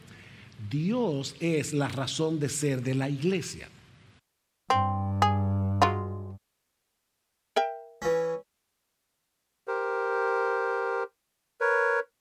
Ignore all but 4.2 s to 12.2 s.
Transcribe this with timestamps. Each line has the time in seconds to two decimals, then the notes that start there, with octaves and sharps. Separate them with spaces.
4.70 G2 C4
5.22 G#4
5.82 F#3 G#3 F4
7.56 A#4 E5 G5
8.02 E3 C#4
9.68 G4 A#4 C5
11.61 A#4 B4 C#5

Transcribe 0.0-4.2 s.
Dios es la razón de ser de la iglesia.